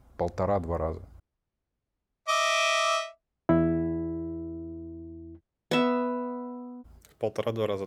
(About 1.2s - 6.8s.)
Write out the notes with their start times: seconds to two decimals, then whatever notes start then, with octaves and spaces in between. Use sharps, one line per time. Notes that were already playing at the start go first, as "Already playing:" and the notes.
2.28 D#5 E5 D6
3.49 E2 E4
5.71 B3 E5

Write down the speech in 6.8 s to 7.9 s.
В полтора-два раза.